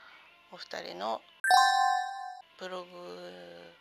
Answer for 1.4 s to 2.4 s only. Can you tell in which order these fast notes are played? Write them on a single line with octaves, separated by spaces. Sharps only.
G6 A6 F#5 G5 C6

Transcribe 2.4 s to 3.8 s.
ブログ